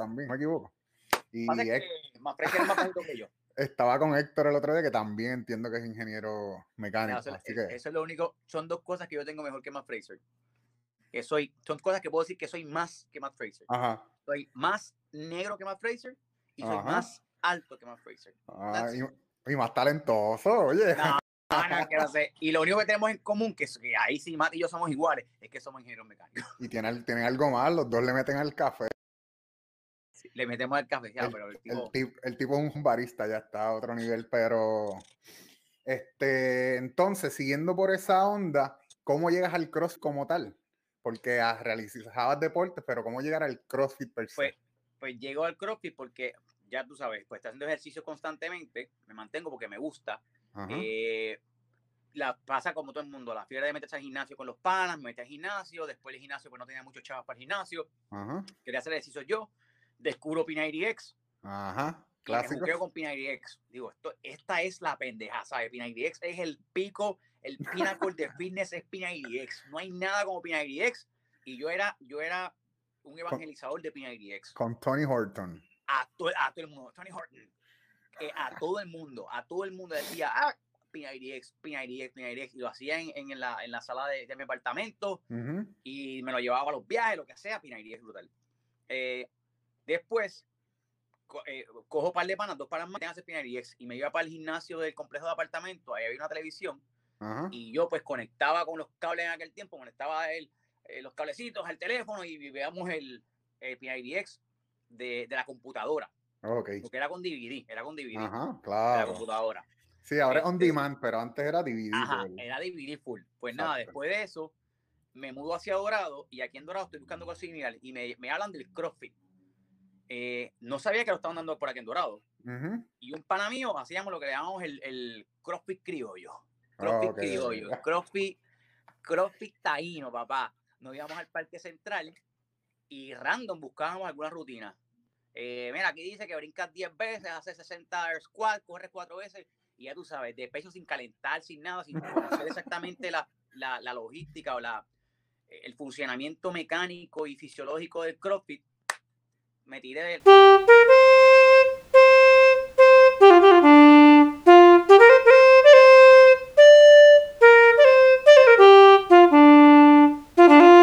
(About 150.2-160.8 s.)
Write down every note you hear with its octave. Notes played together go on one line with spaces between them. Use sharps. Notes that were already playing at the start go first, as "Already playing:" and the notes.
G4
A#4
C5
C5
C5
G4
F4
G4
F4
D4
F4
G4
A#4
C5
A#4
C5
D5
C5
D5
A#4
D5
C5
D5
C5
A#4
G4
F4
D4
F4
D4
F4